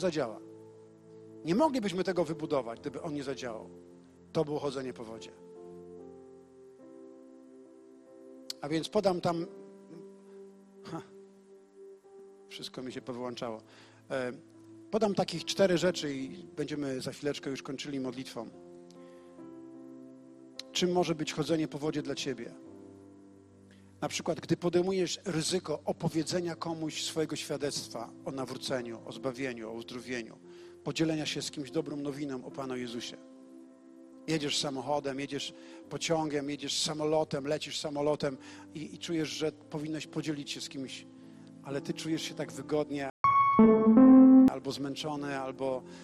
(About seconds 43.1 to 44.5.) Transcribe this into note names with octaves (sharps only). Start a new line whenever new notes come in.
C#6
A3
C4